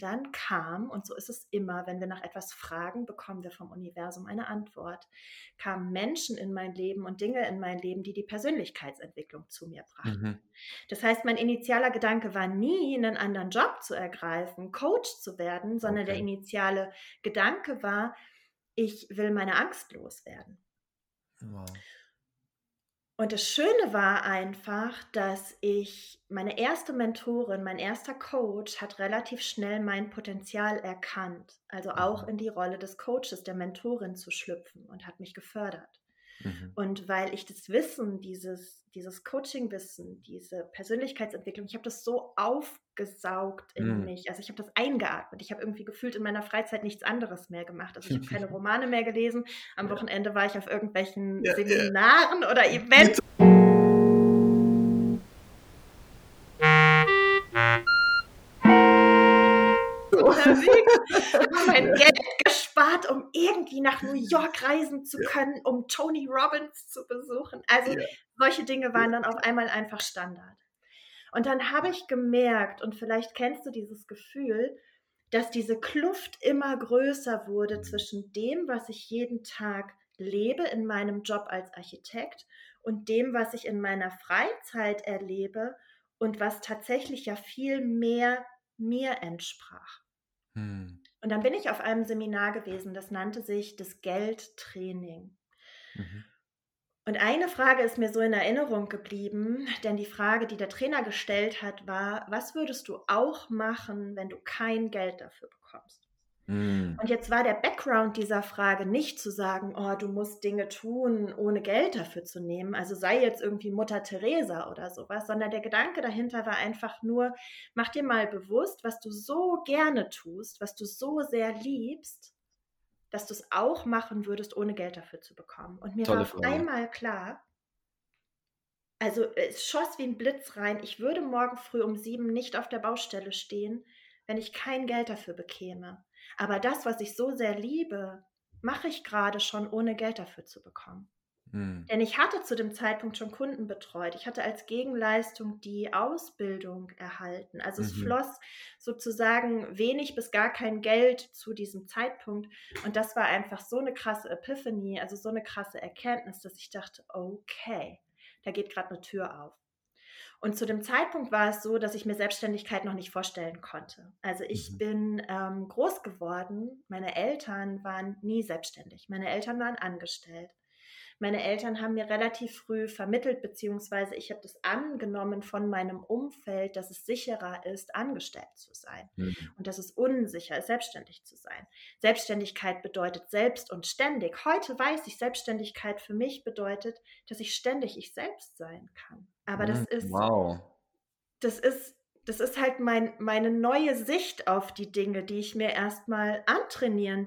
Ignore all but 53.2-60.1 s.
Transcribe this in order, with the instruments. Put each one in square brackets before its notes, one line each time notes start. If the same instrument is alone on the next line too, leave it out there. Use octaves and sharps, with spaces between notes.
[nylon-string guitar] A#2 F#3 G#3 A#3 G#4 A4
[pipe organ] D#3
G4
A#2
F6
[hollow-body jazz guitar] A3 E4 F#5 [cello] A#4 C5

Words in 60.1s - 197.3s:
unterwegs, habe mein Geld gespart, um irgendwie nach New York reisen zu können, um Tony Robbins zu besuchen. Also solche Dinge waren dann auf einmal einfach Standard. Und dann habe ich gemerkt, und vielleicht kennst du dieses Gefühl, dass diese Kluft immer größer wurde zwischen dem, was ich jeden Tag lebe in meinem Job als Architekt und dem, was ich in meiner Freizeit erlebe und was tatsächlich ja viel mehr mir entsprach. Hm. Und dann bin ich auf einem Seminar gewesen, das nannte sich das Geldtraining. Mhm. Und eine Frage ist mir so in Erinnerung geblieben, denn die Frage, die der Trainer gestellt hat, war, was würdest du auch machen, wenn du kein Geld dafür bekommst? Mm. Und jetzt war der Background dieser Frage nicht zu sagen, oh, du musst Dinge tun, ohne Geld dafür zu nehmen, also sei jetzt irgendwie Mutter Teresa oder sowas, sondern der Gedanke dahinter war einfach nur, mach dir mal bewusst, was du so gerne tust, was du so sehr liebst, dass du es auch machen würdest, ohne Geld dafür zu bekommen. Und mir Tolle war auf einmal klar, also es schoss wie ein Blitz rein, ich würde morgen früh um sieben nicht auf der Baustelle stehen, wenn ich kein Geld dafür bekäme. Aber das, was ich so sehr liebe, mache ich gerade schon, ohne Geld dafür zu bekommen. Mhm. Denn ich hatte zu dem Zeitpunkt schon Kunden betreut. Ich hatte als Gegenleistung die Ausbildung erhalten. Also mhm. es floss sozusagen wenig bis gar kein Geld zu diesem Zeitpunkt. Und das war einfach so eine krasse Epiphany, also so eine krasse Erkenntnis, dass ich dachte, okay, da geht gerade eine Tür auf. Und zu dem Zeitpunkt war es so, dass ich mir Selbstständigkeit noch nicht vorstellen konnte. Also ich mhm. bin ähm, groß geworden. Meine Eltern waren nie selbstständig. Meine Eltern waren angestellt. Meine Eltern haben mir relativ früh vermittelt, beziehungsweise ich habe das angenommen von meinem Umfeld, dass es sicherer ist, angestellt zu sein mhm. und dass es unsicher ist, selbstständig zu sein. Selbstständigkeit bedeutet selbst und ständig. Heute weiß ich, Selbstständigkeit für mich bedeutet, dass ich ständig ich selbst sein kann. Aber das mhm. ist, wow. das ist das ist halt mein, meine neue Sicht auf die Dinge, die ich mir erstmal antrainieren